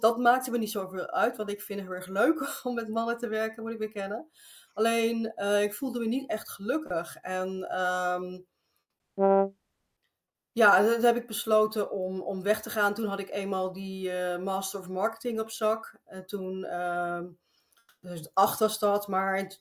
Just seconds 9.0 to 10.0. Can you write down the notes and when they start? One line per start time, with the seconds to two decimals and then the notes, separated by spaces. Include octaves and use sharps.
9.19 G3